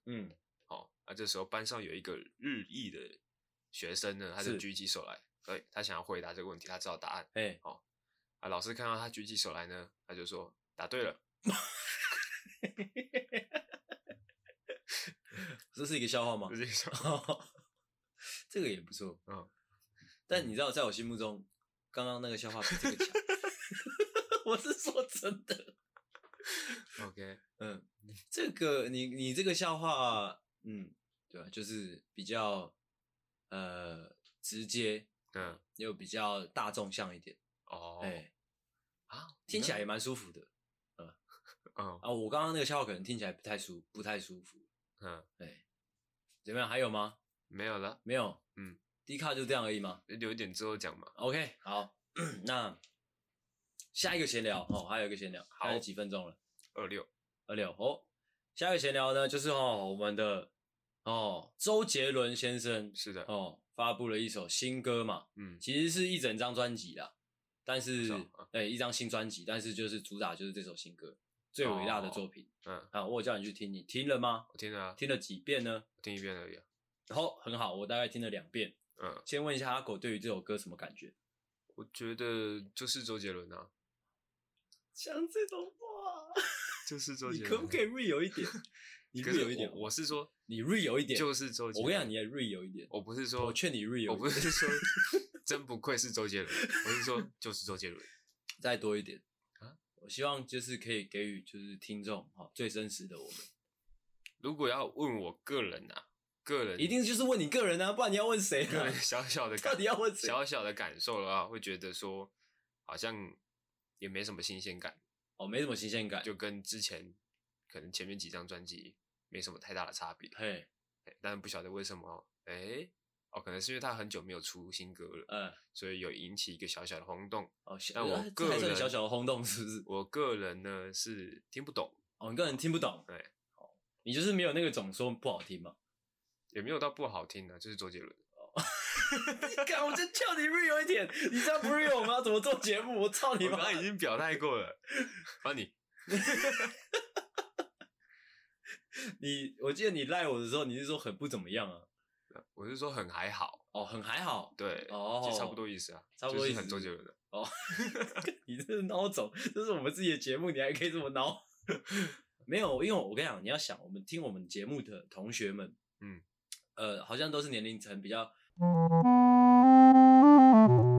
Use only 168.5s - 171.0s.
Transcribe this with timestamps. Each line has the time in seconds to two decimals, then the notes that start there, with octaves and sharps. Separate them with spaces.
168.59 F3
168.74 E3
168.89 E3
169.03 B3
169.63 C4
169.93 C4
170.23 D4
170.38 C4
170.53 A3
170.67 B2
170.78 A2
170.83 B2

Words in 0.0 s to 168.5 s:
嗯，哦，那这时候班上有一个日裔的学生呢，他就举起手来，对，他想要回答这个问题，他知道答案，哎，哦，啊，老师看到他举起手来呢，他就说答对了。这是一个笑话吗？这是一个笑话，这个也不错。嗯，但你知道，在我心目中，刚刚那个笑话比这个强。我是说真的。OK，嗯，这个你你这个笑话，嗯，对吧？就是比较呃直接，嗯，又比较大众向一点。哦，哎，啊，听起来也蛮舒服的。嗯哦啊，我刚刚那个笑话可能听起来不太舒不太舒服。嗯，哎，怎么样？还有吗？没有了，没有。嗯低卡就这样而已嘛？留一点之后讲嘛。OK，好，那下一个闲聊哦，还有一个闲聊，还有几分钟了。二六二六哦，下一个闲聊呢，就是哦，我们的哦周杰伦先生是的哦，发布了一首新歌嘛，嗯，其实是一整张专辑啦，但是是对一张新专辑，但是就是主打就是这首新歌。最伟大的作品，哦、嗯啊，我有叫你去听，你听了吗？我听了、啊，听了几遍呢？我听一遍而已、啊。然后，很好，我大概听了两遍。嗯，先问一下阿狗对于这首歌什么感觉？我觉得就是周杰伦啊，讲这种话，就是周杰伦。你可不可以 real 一点？你 real 一点我，我是说，你 real 一点，就是周杰伦。我跟你讲，你也 real 一点。我不是说，我劝你 real，我不是说，真不愧是周杰伦。我是说，就是周杰伦。再多一点啊！我希望就是可以给予就是听众哈最真实的我们。如果要问我个人啊，个人一定就是问你个人啊，不然你要问谁啊？个人小小的 感，到底要问谁？小小的感受的话，会觉得说好像也没什么新鲜感哦，没什么新鲜感，就跟之前可能前面几张专辑没什么太大的差别。嘿，但不晓得为什么，哎、欸，哦，可能是因为他很久没有出新歌了，嗯，所以有引起一个小小的轰动。哦，但我个人小小的轰动是不是？我个人呢是听不懂。哦，你个人听不懂，对。你就是没有那个总说不好听嘛，也没有到不好听的，就是周杰伦。哦，你看，我就叫你 real 一点，你这样不 real，我们要怎么做节目？我操你妈！我刚刚已经表态过了，帮你。你，我记得你赖我的时候，你是说很不怎么样啊？我是说很还好。哦，很还好。对，哦，就差不多意思啊，差不多意思，就是很周杰伦的。哦，你这是孬种，这是我们自己的节目，你还可以这么孬。没有，因为我跟你讲，你要想，我们听我们节目的同学们，嗯，呃，好像都是年龄层比较